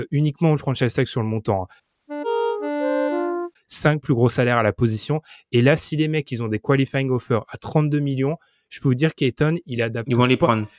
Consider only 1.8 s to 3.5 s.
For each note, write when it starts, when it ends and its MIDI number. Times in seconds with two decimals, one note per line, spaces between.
2.10 2.20 62
2.24 2.66 68
2.24 2.52 70
2.61 3.42 62
2.80 3.10 72
3.11 3.45 65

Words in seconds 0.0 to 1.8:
euh, uniquement le franchise tag sur le montant, hein.